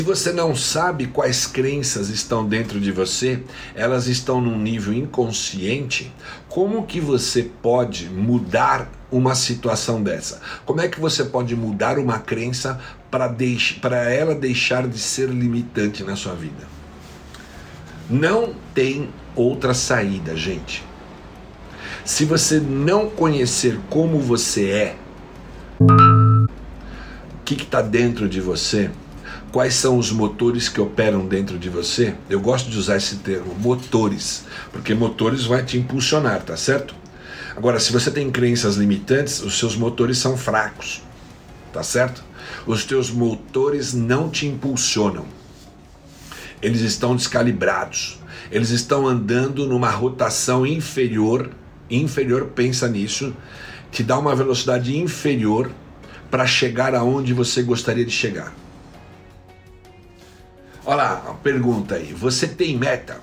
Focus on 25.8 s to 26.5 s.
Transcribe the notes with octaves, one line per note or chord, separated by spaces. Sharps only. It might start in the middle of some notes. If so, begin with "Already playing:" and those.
Already playing: A2 E3 C4
D#6
E6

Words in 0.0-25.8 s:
você não sabe quais crenças estão dentro de você, elas estão num nível inconsciente, como que você pode mudar uma situação dessa? Como é que você pode mudar uma crença para ela deixar de ser limitante na sua vida? Não tem outra saída, gente. Se você não conhecer como você é,